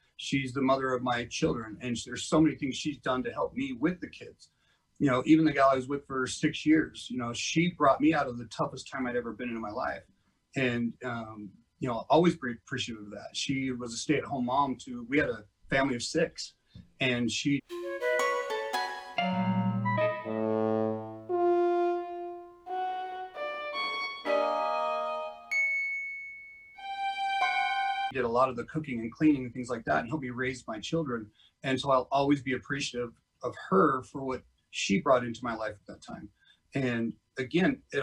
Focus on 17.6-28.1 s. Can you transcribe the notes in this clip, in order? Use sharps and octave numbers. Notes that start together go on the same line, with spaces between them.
F4
C#5
B4 D#5
C#5 C#6
A4 A5
F#4 G#5 B5
F#3 D5 F5
A#2 G3
B5
E4 A4 D#5
A2
F4
F#4
D5
C#6
A#3 D4 G4 D5 D#5 G#5
C#7
G5
F#5 C6